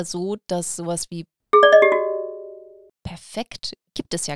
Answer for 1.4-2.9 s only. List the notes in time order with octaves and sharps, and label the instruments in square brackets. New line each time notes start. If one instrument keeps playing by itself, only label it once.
[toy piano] G#4
D5
D#5
G4
F#4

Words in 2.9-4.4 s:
perfekt gibt es ja